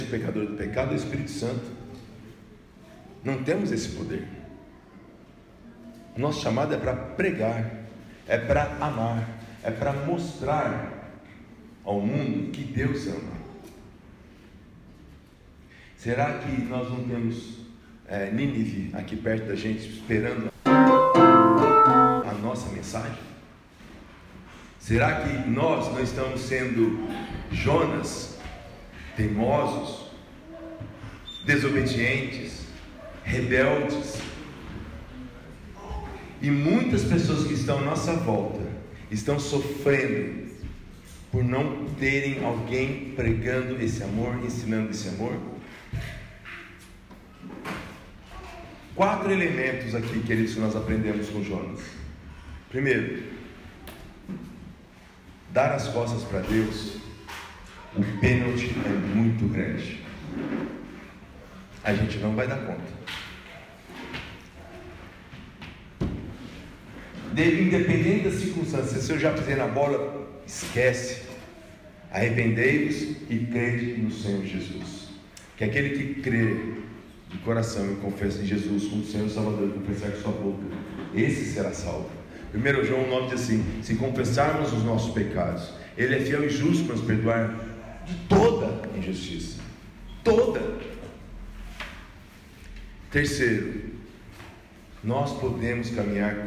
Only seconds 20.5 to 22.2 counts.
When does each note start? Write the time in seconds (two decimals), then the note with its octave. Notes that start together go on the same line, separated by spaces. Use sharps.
20.65 D#3 G3 C4 C#4 G4 A#4
20.87 B4 C5
21.14 A2 C3 F3 E4
21.58 D4 D#4 A4
21.85 C3 B3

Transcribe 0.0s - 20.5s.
o pecador do pecado é o Espírito Santo. Não temos esse poder. Nosso chamado é para pregar, é para amar, é para mostrar ao mundo que Deus ama. Será que nós não temos é, Nínive aqui perto da gente esperando